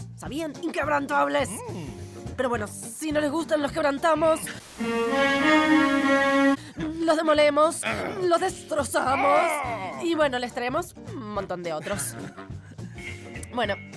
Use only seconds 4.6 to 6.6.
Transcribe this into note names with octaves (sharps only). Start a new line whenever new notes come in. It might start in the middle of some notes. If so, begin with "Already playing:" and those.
A#3
C#4
D#4
C#4
C#4